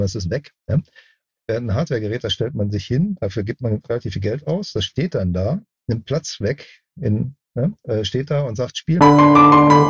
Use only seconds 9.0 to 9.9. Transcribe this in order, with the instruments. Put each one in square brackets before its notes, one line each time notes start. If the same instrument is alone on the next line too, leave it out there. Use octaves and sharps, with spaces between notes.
[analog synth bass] D3 [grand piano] B5
[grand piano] C6
D6
C6
B5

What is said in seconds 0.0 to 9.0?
es ist weg. Ja? Während ein Hardwaregerät, da stellt man sich hin, dafür gibt man relativ viel Geld aus, das steht dann da, nimmt Platz weg, in, ne, äh, steht da und sagt, spiel